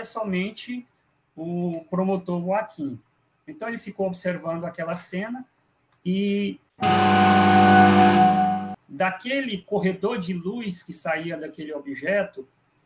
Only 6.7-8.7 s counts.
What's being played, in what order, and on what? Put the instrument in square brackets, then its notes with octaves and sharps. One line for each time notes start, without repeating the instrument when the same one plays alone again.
[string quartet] G2 [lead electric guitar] F3 G#3 [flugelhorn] F#5